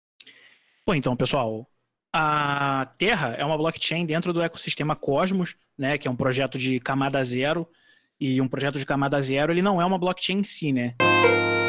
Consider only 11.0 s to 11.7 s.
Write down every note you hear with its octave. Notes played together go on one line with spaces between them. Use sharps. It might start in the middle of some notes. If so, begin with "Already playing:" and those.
Already playing: G#2 F3 C4 D#4 C5
A#4